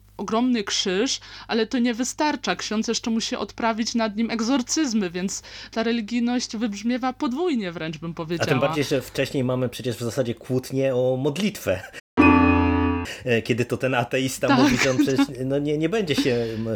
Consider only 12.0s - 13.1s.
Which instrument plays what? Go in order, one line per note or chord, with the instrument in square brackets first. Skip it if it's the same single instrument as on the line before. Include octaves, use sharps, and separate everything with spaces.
[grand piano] F2 D4 D#7